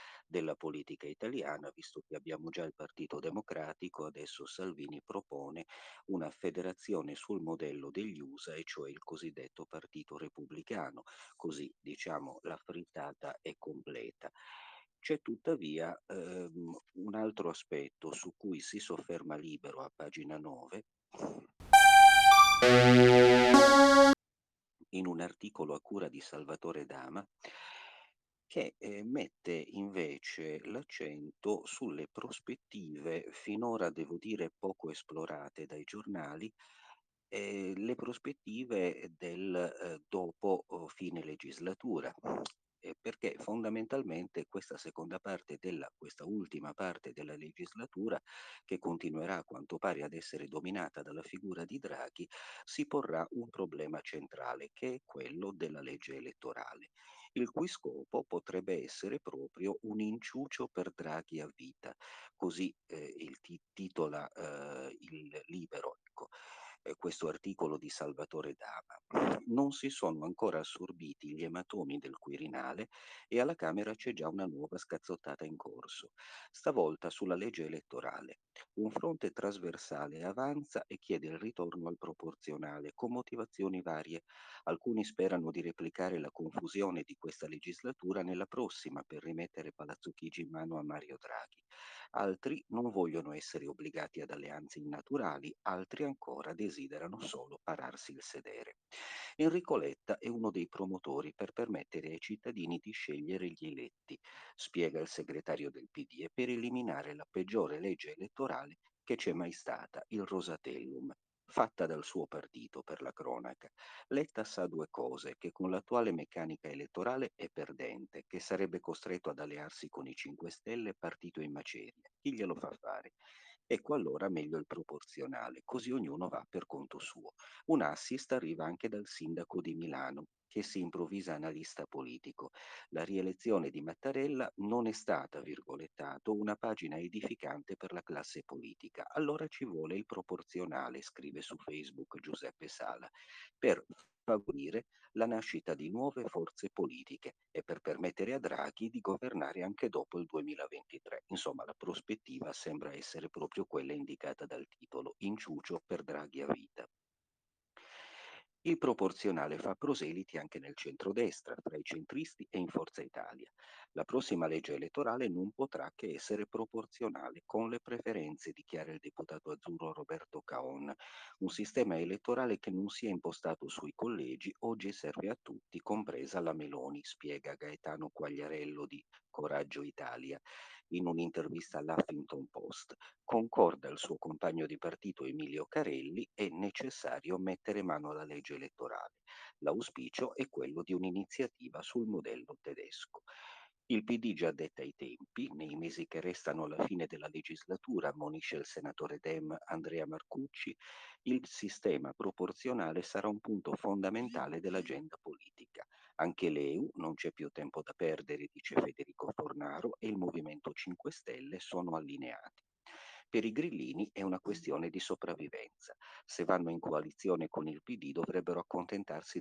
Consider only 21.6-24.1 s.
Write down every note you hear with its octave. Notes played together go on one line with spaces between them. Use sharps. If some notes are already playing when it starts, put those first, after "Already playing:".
G5
D6
B2
C#4